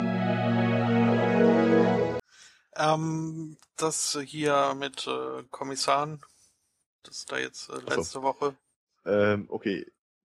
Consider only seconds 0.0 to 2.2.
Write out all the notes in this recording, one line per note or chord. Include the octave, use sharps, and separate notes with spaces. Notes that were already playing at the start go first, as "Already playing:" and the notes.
Already playing: A#2 F#3 A#3 E5 G#5
D#5 F#5
C#5 E5
A#4 C#5
G#4 B4
E4 G#4
G#4 B4
E2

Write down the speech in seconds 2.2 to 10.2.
Ähm, das hier mit äh, Kommissaren, das ist da jetzt äh, so. letzte Woche. Ähm, okay.